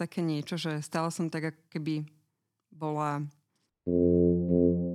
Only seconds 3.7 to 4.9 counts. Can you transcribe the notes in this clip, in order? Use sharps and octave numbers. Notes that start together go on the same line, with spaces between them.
F2
F2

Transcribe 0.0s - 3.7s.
také niečo, že stále som tak ako keby bola